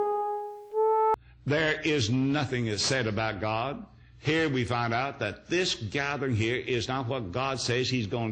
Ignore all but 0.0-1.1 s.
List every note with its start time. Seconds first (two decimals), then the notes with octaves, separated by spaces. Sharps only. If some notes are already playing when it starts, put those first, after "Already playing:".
Already playing: G#4
0.74 A4